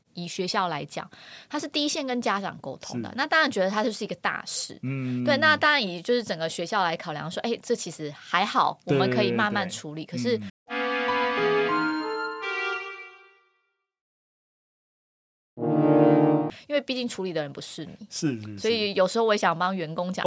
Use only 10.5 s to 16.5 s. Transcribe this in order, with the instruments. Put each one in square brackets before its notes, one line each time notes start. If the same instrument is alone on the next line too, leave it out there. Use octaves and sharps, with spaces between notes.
[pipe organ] A#3 B3 C#4 [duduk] B4
[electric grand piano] B5
[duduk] E3 [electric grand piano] G#4
[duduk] D#4 [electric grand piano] C6 [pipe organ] F6
[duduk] A4
[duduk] F#4 [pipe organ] G4 A#4 G5
[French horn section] A#2 D3 D#3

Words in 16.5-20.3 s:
因为毕竟处理的人不是你，是，是，是，所以有时候我也想帮员工讲。